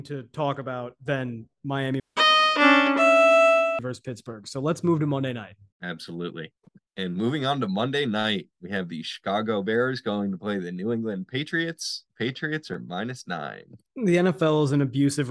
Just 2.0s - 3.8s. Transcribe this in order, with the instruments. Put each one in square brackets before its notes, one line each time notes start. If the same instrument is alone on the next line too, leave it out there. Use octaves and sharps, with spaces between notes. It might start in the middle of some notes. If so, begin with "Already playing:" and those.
[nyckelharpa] D#5
C#4 D4
E5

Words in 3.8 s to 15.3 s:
versus Pittsburgh. So let's move to Monday night. Absolutely. And moving on to Monday night, we have the Chicago Bears going to play the New England Patriots. Patriots are minus nine. The NFL is an abusive